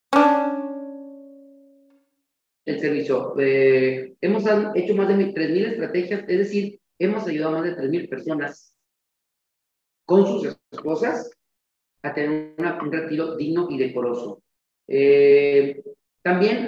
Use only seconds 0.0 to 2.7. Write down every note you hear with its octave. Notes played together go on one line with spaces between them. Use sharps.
C#4 D4